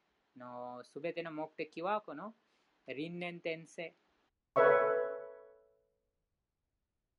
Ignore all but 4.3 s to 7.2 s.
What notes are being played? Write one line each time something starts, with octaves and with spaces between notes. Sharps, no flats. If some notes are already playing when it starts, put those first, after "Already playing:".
A4 B4 C#5 E5 C#6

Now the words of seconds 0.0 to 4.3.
のすべての目的はこの輪廻転生、